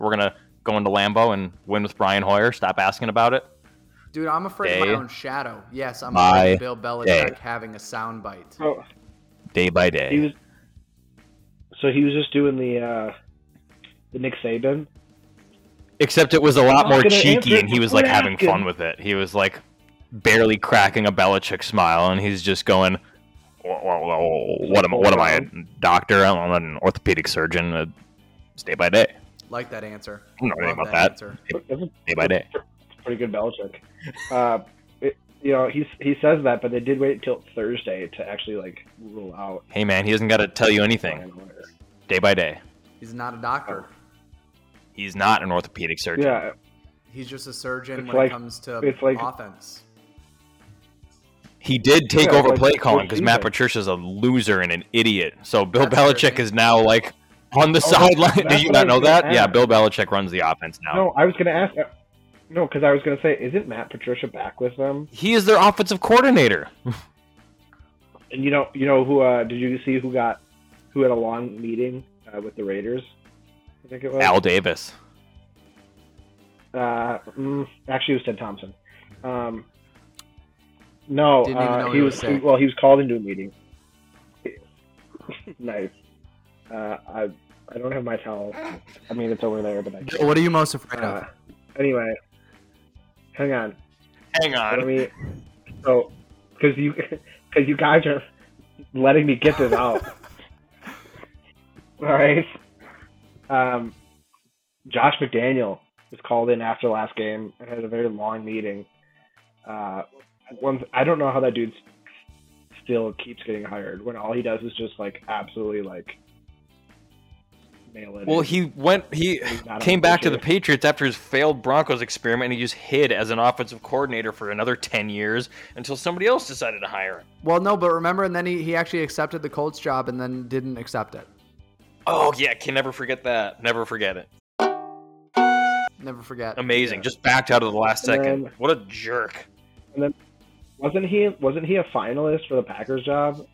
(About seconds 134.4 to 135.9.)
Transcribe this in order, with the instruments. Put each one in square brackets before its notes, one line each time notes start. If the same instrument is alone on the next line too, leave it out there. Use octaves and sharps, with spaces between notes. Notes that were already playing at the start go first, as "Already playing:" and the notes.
[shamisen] D#3 F#4 G4
[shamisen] B3 F#4 A#4 [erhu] F#5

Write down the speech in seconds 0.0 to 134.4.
We're gonna go into Lambeau and win with Brian Hoyer. Stop asking about it. Dude, I'm afraid of my own shadow. Yes, I'm by afraid of Bill Belichick day. having a soundbite. Oh, Day by he day. was. So he was just doing the uh, the Nick Saban. Except it was a lot I'm more cheeky, and he was like having fun with it. He was like barely cracking a Belichick smile, and he's just going, "Wha- wha- wha- "What am what am I, a doctor? I'm an orthopedic surgeon. Uh, it's day by day. Like that answer. I don't know anything about that. answer. That's Day by day." Pretty good Belichick. Uh, it, you know, he he says that, but they did wait until Thursday to actually like rule out. Hey man, he doesn't got to tell you anything. Day by day. He's not a doctor. He's not an orthopedic surgeon. Yeah, He's just a surgeon It's when like- it comes to it's like- offense. He did take Yeah, over like play calling because Matt season. Patricia's a loser and an idiot. So Bill That's Belichick crazy. is now like on the Oh, sideline. that's Did you not know was gonna that? Yeah. Bill Belichick runs the offense now. no, I was gonna ask. Uh, No, because I was gonna say, isn't Matt Patricia back with them? He is their offensive coordinator. And you know, you know who? Uh, did you see who got who had a long meeting uh, with the Raiders? I think it was Al Davis. Uh, mm, actually, it was Ted Thompson. Um, no, uh, he he was was well. He was called into a meeting. nice. Uh, I I don't have my towel. I mean, it's over there, but I. What are you most afraid Uh, of? anyway, hang on. Hang Let on. me. So, because you because you guys are letting me get this out. All right. Um, Josh McDaniel was called in after last game and had a very long meeting. Uh, one, I don't know how that dude still keeps getting hired when all he does is just like absolutely like mail it. Well, in. he went. He He's not a came back to the. Patriots after his failed Broncos experiment, and he just hid as an offensive coordinator for another ten years until somebody else decided to hire him. Well, no, but remember, and then he, he actually accepted the Colts job and then didn't accept it. Oh yeah, can never forget that. Never forget it.